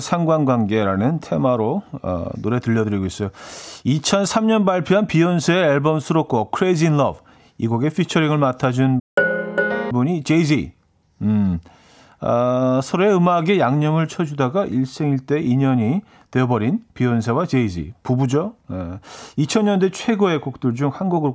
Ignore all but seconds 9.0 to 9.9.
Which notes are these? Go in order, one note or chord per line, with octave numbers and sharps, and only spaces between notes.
F3 G#3 C5
G#3 C5
A#3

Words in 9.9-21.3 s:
분이 제이지. 음, 어, 서로의 음악에 양념을 쳐주다가 일생일대 인연이 되어버린 비욘세와 제이지 부부죠. 어, 2000년대 최고의 곡들 중한 곡을